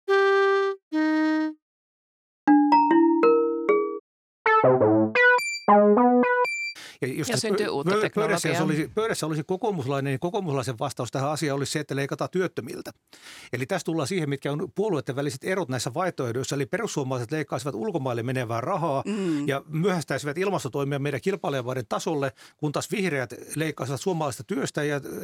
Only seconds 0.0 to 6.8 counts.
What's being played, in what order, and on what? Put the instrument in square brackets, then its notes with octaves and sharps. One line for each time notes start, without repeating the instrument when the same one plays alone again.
[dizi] G4
D#4
[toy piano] D4
A#5
E4
A#4
G#4
[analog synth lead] A4
C3
A2
B4
D7
G#3
B3
B4
D7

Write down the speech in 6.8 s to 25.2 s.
Ja, jos ja syntyy uutta pöydässä, jos olisi, pöydässä olisi kokoomuslainen, niin kokoomuslaisen vastaus tähän asiaan olisi se, että leikataan työttömiltä. Eli tässä tullaan siihen, mitkä on puolueiden väliset erot näissä vaihtoehdoissa. Eli perussuomalaiset leikkaisivat ulkomaille menevää rahaa mm. ja myöhästäisivät ilmastotoimia meidän kilpailijamaiden tasolle, kun taas vihreät leikkaisivat suomalaista työstä ja